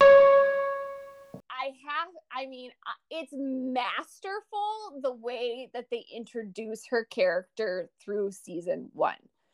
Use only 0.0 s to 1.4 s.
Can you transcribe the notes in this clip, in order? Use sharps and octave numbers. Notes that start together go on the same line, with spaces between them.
C#5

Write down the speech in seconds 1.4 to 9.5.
i have i mean uh, it's masterful the way that they introduce her character through season one